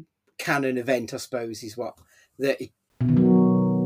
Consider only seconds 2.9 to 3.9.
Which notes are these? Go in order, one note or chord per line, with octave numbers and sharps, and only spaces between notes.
B2
D#3
F#3